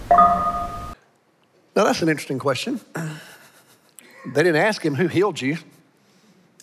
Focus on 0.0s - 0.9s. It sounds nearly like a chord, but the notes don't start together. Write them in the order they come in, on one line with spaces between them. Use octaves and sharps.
F5 C#6 D#6